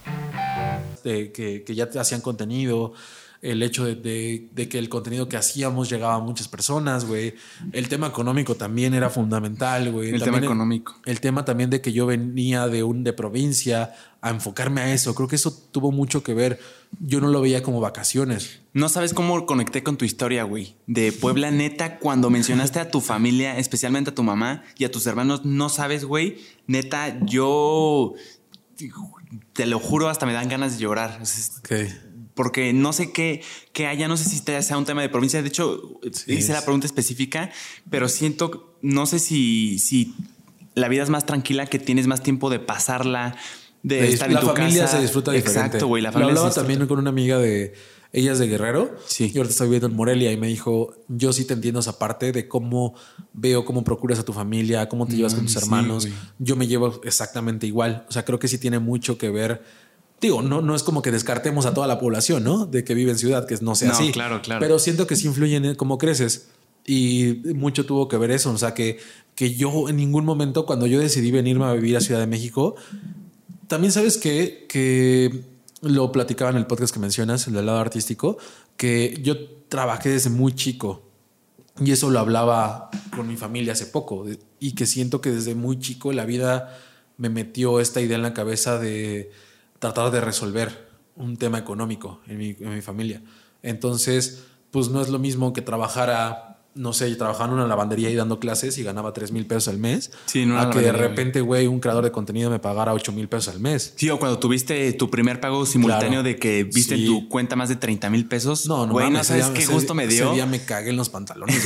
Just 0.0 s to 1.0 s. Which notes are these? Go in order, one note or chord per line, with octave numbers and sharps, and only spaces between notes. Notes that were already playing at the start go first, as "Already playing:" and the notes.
D3 F3
C2 G5
F#2 A#2 D3